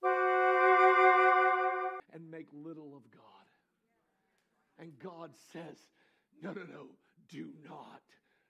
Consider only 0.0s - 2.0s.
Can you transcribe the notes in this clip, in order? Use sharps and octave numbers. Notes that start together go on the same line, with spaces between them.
F#4 C5 F#5 D6